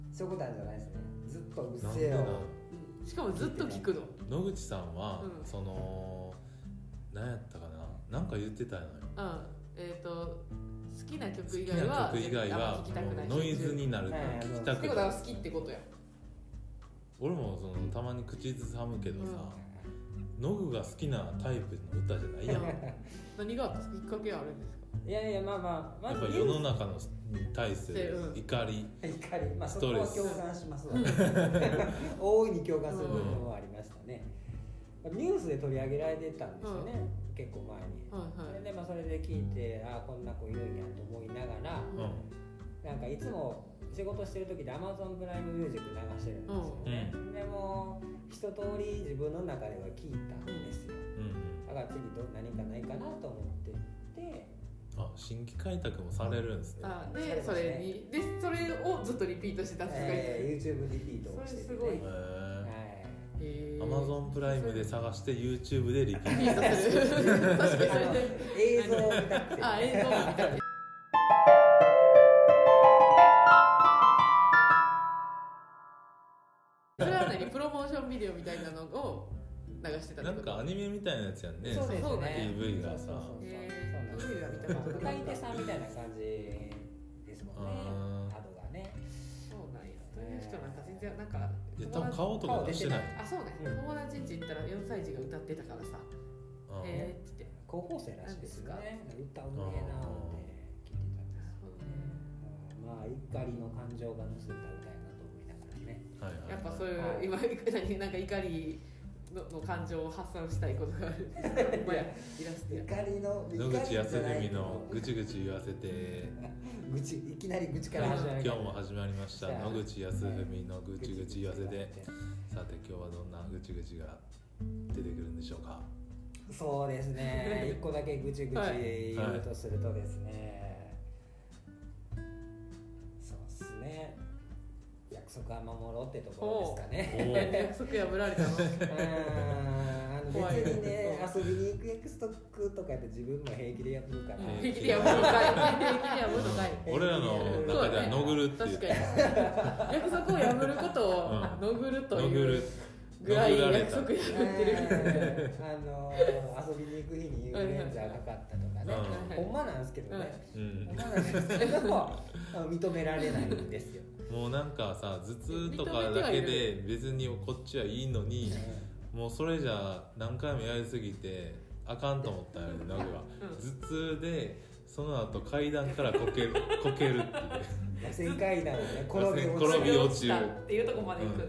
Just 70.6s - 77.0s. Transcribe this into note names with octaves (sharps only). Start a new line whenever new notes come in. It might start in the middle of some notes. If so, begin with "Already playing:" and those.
Already playing: E6 G#6
A5 C6
E5 G#5
D5 F5
C5 E5
D5
C5 E5
A5 C6
G#5 B5
G#5 B5
B5
F5 A5
C6 E6 F6
B5 D6 E6
C6 E6
B5 D6
F6 A6
E6 G#6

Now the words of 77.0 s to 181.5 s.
それは何、プロモーションビデオみたいなのを流してたトなんかアニメみたいなやつやんね。そうですそうね。PV がさ。そうそうそう。そう PV は見たこと歌ないい手さんみたいな感じ ですもんね。うんアドがねそうなんや。という人なんか全然なんか。いや多分顔とか出してないあ、そうね。うん友達ん家行ったら4歳児が歌ってたからさ。うんへえって言って。高校生らしいですね歌うめえなって聞いてたんですまあ怒りの感情が乗せた歌やなと思いながらねはいはいはいやっぱそういう、はい今何なんか怒りのの感情を発散したいことがある。まやイラストや。怒りの野口康文文のぐちぐち言わせて。愚痴いきなり愚痴から始まる。今日も始まりました。野口康文のぐちぐち言わせて。さて今日はどんなぐちぐちが出てくるんでしょうか？そうですね。一個だけぐちぐちはい言うとするとですね、そうですね約束は守ろうってところですかね。約束破られたの。うーん。あの別にね遊びに行く約束とかで自分も平気で破るから、うん。平気で破るのか。い。平気で破るのかい。俺らの中ではのぐるっていう。確かに。約束を破ることをうん。のぐるとのぐるいうぐらいのぐられた約束破ってる。えーあの遊びに行く日にインフルエンザがかかったとかね、うんほんまなんですけどね、うん。ほんまなんですけど。も認められないんですよもうなんかさ頭痛とかだけで別にこっちはいいのにもうそれじゃ何回もやりすぎてあかんと思ったよねノグは、うん。頭痛でその後階段からこけるこけるっていう。螺旋階段をね転び落ち転び落ちる。っていうところまで行くん。